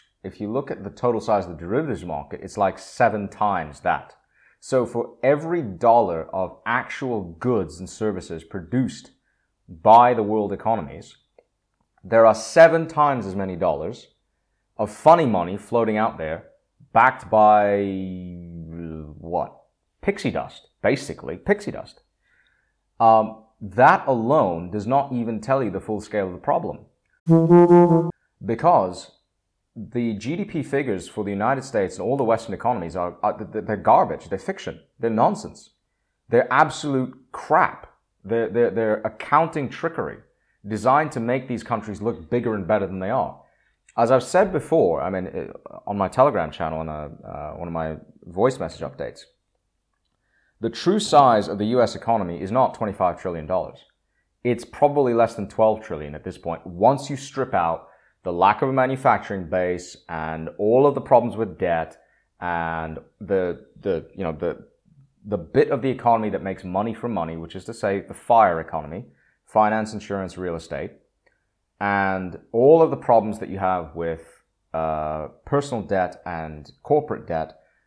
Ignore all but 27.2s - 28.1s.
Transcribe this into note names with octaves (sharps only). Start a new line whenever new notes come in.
E3
F3
F3
E3